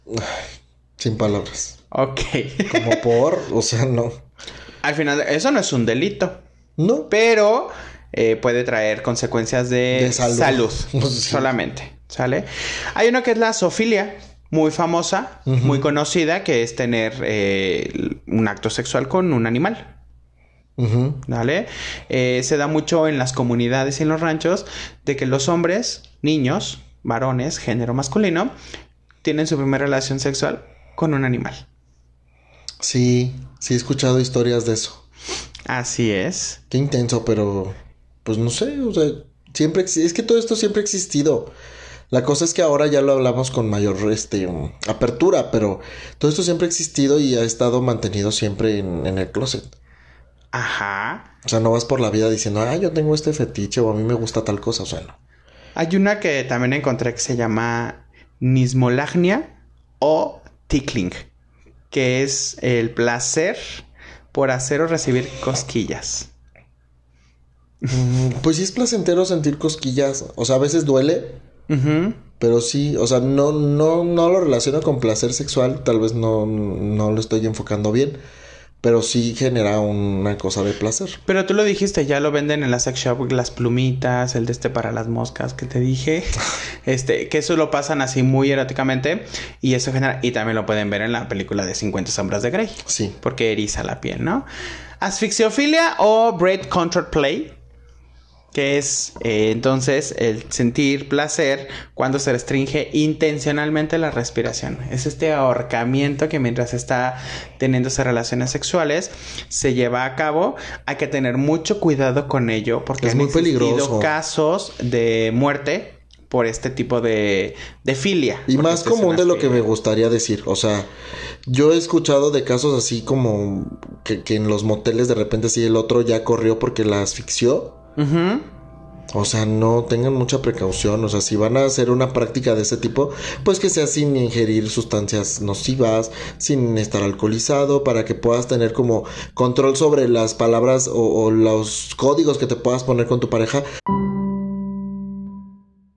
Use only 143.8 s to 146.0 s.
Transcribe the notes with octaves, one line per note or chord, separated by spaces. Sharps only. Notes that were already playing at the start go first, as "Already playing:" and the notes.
C#2 G3 B5